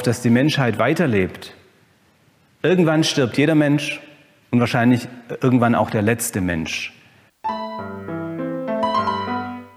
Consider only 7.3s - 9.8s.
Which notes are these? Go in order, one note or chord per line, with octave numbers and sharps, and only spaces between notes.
A5
A3 B5
G2
E3
C4
A3
B5
G2 C6
B5
B3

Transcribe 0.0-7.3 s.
dass die Menschheit weiterlebt? Irgendwann stirbt jeder Mensch und wahrscheinlich irgendwann auch der letzte Mensch.